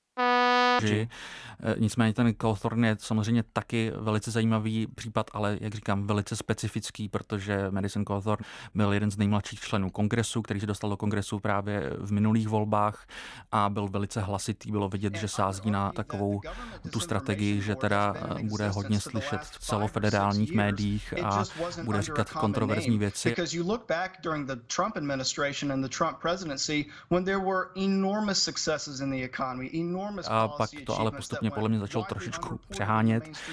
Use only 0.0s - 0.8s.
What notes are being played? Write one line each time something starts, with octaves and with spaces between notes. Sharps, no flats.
B3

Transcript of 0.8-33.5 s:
Georgii. Eh, nicméně ten Cawthorn je samozřejmě taky velice zajímavý případ, ale jak říkám, velice specifický, protože Madison Cawthorn byl jeden z nejmladších členů kongresu, který se dostal do kongresu právě v minulých volbách a byl velice hlasitý. Bylo vidět, že sází na takovou tu strategii, že teda eh, bude hodně slyšet v celofederálních médiích a bude říkat kontroverzní věci. A pak to ale postupně podle mě začal trošičku přehánět